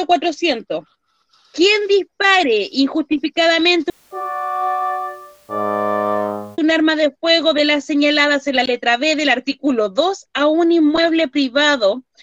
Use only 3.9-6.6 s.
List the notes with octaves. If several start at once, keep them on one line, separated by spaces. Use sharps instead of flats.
F#4 D5
G#2 D5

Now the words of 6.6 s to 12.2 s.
un arma de fuego de las señaladas en la letra B del artículo 2 a un inmueble privado